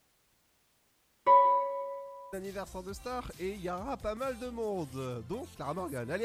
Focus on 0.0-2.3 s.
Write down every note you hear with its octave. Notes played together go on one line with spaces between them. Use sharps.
C#5 B5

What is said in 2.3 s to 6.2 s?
anniversaires de stars et il y aura pas mal de monde. Donc, Clara Morgan. Allez,